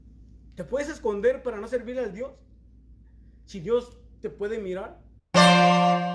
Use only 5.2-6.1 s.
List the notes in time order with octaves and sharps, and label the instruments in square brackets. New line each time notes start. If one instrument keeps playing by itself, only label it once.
[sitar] F3 C5 D5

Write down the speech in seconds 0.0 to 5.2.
¿Te puedes esconder para no servirle a Dios? Si Dios te puede mirar.